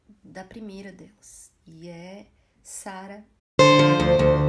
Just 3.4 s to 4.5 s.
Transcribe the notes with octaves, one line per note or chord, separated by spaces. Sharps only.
D3 C5
F3
D2
D2